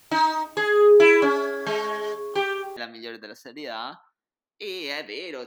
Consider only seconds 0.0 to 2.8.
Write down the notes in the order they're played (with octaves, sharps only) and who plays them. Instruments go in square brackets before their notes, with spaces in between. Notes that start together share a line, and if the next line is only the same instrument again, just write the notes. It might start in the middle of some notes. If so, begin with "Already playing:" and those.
[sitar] D#4
G#4
E4
C#4
G#3
G4